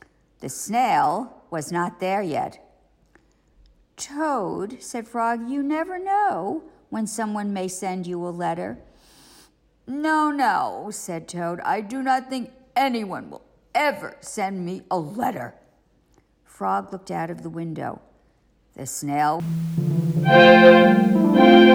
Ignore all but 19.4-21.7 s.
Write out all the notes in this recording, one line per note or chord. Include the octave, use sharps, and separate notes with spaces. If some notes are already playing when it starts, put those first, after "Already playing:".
Already playing: E3
D3 F3
E3
F3
E3
D3 F3
F3 A3 F4 C5 G5
G3 A#3
E4
D4
A3 C4 F4 C5 G5